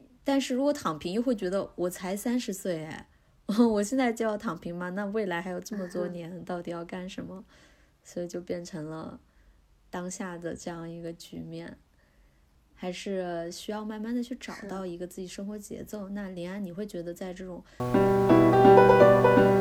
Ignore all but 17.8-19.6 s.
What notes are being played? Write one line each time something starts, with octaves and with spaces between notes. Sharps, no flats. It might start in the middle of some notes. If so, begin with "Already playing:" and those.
Already playing: B2
G3
B2 E4
G4
G3
B4
B4
B2 D5
B4
G3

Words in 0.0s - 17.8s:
但是如果躺平，又会觉得我才三十岁，哎，我现在就要躺平吗？那未来还有这么多 年，到底要干什么？所以就变成了当下的这样一个局面。还是需要慢慢的去找到一个自己生活节奏。那林安，你会觉得在这种